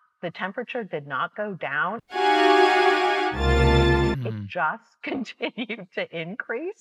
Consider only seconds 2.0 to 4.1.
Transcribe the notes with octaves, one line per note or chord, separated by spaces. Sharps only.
D#4 F#4 G4 F5 F#5 G#5
C#2 C3 A#3 F4 A5 A6